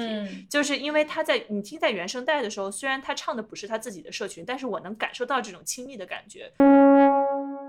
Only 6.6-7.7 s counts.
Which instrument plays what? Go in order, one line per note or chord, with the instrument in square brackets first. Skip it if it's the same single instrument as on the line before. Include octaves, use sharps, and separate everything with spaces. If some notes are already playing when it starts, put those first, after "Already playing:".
Already playing: [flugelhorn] C#4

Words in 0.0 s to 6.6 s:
嗯就是因为他在你听在原声带的时候，虽然他唱的不是他自己的社群，但是我能感受到这种亲密的感觉。